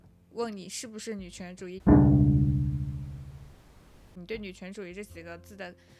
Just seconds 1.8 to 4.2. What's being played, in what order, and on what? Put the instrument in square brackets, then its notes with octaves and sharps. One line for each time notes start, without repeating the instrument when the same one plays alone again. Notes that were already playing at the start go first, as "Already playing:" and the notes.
[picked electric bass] E1 C#2 G3 D4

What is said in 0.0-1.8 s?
问你是不是女权主义？